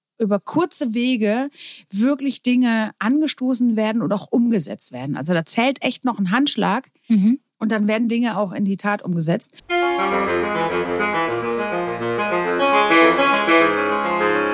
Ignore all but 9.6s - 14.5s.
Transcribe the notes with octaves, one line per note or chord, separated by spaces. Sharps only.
F4
C#4
G3
F2
F2
G#3
E3
F2
F2
G#3
E3
A#2
A#2
G#3
F3
A#2
A#2
G#3
F3
F2
C#4
G#3
E3
F2
C#4
G#3
E3
G#2
C#4
G#3
F3
G#2
C#4